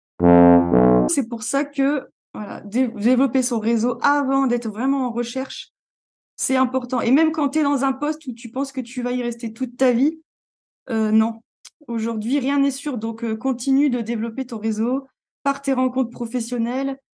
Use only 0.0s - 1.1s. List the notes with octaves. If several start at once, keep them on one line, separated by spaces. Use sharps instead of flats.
F2
B1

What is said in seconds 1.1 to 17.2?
C'est pour ça que voilà, développer son réseau avant d'être vraiment en recherche, c'est important. Et même quand tu es dans un poste où tu penses que tu vas y rester toute ta vie, euh, non. Aujourd'hui, rien n'est sûr. Donc, euh, continue de développer ton réseau par tes rencontres professionnelles,